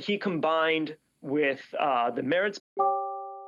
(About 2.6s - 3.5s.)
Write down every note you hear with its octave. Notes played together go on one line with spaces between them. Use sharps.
G4 C#5 G5 D6